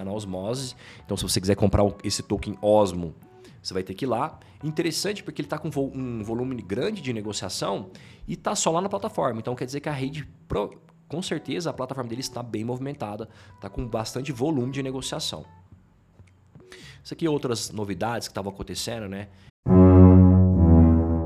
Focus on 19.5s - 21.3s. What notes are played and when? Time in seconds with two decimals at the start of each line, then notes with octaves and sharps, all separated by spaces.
19.68 F#2
20.54 E2